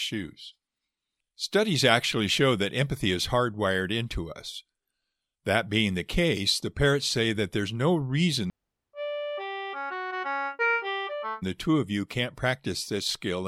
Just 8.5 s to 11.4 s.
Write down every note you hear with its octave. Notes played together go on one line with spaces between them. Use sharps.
D5
G4
C#4
F#4
F#4
C#4
A#4
G4
D5
A3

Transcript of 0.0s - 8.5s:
shoes. Studies actually show that empathy is hardwired into us. That being the case, the Parrotts say that there's no reason